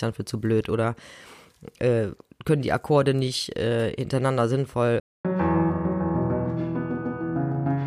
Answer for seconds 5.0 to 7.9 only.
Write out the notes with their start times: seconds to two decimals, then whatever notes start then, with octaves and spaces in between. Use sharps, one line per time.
5.25 F#3
5.39 E2
5.54 E2
5.70 E2
5.85 F#3
6.00 E2
6.15 B2
6.30 B2
6.45 E3
6.60 E3
6.75 B3
6.90 B3
7.05 B3
7.21 E3
7.36 C#3
7.51 C#3
7.66 C#3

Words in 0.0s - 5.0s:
dann für zu blöd oder äh, können die Akkorde nicht äh, hintereinander sinnvoll